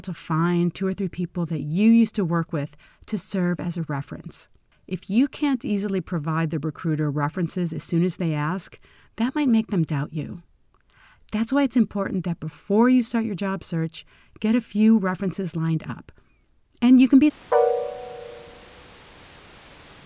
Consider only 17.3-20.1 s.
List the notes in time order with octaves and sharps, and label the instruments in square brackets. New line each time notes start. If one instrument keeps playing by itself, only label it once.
[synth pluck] A#4 B4 C#5 D5 F#5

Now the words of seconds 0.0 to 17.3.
to find two or three people that you used to work with to serve as a reference. If you can't easily provide the recruiter references as soon as they ask, that might make them doubt you. That's why it's important that before you start your job search, get a few references lined up. And you can be